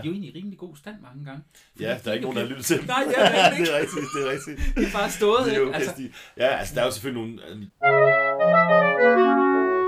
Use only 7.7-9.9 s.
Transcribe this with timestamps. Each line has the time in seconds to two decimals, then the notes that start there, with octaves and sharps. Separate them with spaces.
7.82 C#3 F5
7.90 E5
7.98 D#5
8.04 E5
8.10 C#3
8.39 F3 D#5
8.53 E5
8.68 C#3 D#5
8.81 D5
8.96 A#3 B4
9.16 F#4
9.24 C#4
9.34 F#4
9.53 A2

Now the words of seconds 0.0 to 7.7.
Ja. De er jo egentlig i rimelig god stand mange gange. Ja, der er ikke nogen, der har lyttet til dem. Nej, det er det det er rigtigt, det er rigtigt. De er bare stået, Det er jo? Altså, ja, altså der er jo selvfølgelig nogle...